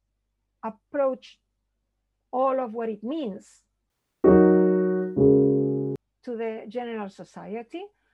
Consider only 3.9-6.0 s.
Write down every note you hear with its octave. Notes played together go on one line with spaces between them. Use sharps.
F#3 D#4 F#4 A#4
C#3 G#3 F#4 A#4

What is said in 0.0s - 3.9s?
approach all of what it means